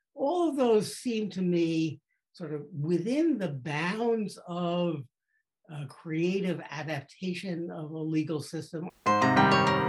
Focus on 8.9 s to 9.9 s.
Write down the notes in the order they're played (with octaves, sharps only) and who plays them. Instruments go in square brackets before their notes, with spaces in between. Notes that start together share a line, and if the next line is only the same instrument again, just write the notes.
[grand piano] G#2 [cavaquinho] C5
[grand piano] G#2 C3 [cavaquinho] A#5
[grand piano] D#3 G3 [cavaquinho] G5
[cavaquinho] C#5
A#4